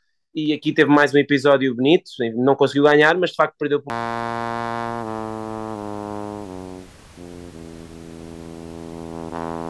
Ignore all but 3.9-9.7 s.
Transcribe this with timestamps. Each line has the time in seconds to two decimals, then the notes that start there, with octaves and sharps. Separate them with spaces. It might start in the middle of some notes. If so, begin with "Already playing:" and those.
Already playing: A#2
5.03 A2
5.75 G#2
6.46 F#2
7.17 F2
7.53 E2
7.88 E2
9.31 E2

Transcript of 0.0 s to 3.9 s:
e aqui teve mais um episódio bonito, não conseguiu ganhar, mas de facto perdeu por